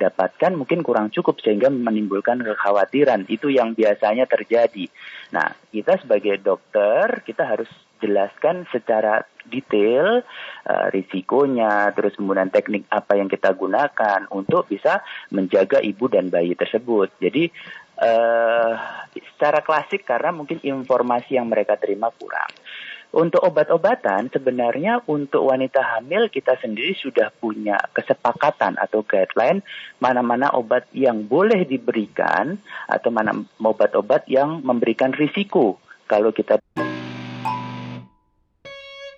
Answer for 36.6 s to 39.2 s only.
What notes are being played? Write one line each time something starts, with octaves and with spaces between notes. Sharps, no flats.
B2 G3 D#4 F#4 D5
A5 B5
C#5